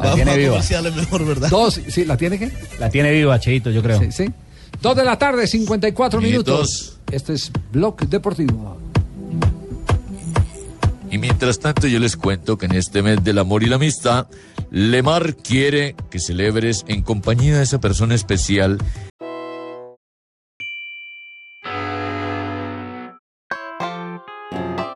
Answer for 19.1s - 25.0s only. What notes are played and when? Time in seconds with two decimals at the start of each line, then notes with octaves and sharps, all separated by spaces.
19.21 B2 E4 E5 C6
20.60 D7 F#7
21.66 G2 F#3 B3 G#4 E6
23.51 E4 C#5 C6 G6
23.80 F3 F4 G4 A4 C5 G5
24.28 G#4
24.52 F#2 C3 F3
24.78 C4 D5 E5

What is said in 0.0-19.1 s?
Vamos tiene a viva. comerciales mejor, ¿verdad? Dos, sí, ¿la tiene qué? La tiene viva, Cheito, yo creo. Sí, sí. Dos de la tarde, 54 minutos. Minutos. Este es Blog Deportivo. Y mientras tanto yo les cuento que en este mes del amor y la amistad, Lemar quiere que celebres en compañía de esa persona especial